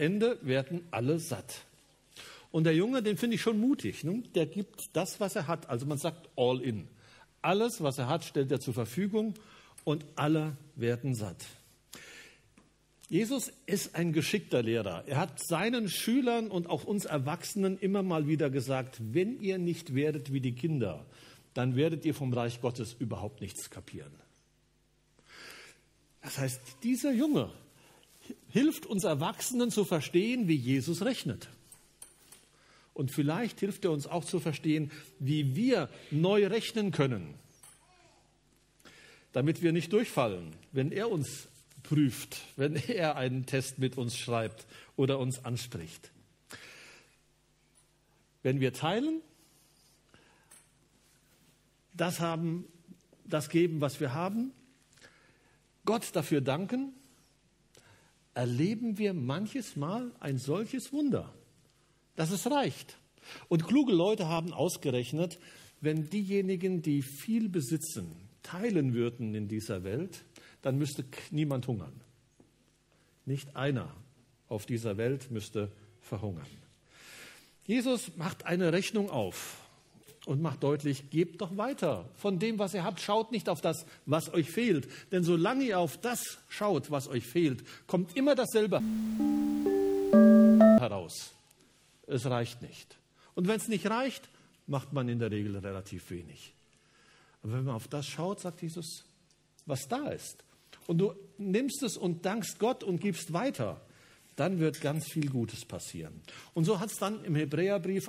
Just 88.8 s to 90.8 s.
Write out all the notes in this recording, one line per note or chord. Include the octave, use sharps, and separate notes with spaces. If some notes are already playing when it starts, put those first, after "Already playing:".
Already playing: A3
D4
G4
A3 D5
A3 E5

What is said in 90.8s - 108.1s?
heraus. Es reicht nicht. Und wenn es nicht reicht, macht man in der Regel relativ wenig. Aber wenn man auf das schaut, sagt Jesus, was da ist, und du nimmst es und dankst Gott und gibst weiter, dann wird ganz viel Gutes passieren. Und so hat es dann im Hebräerbrief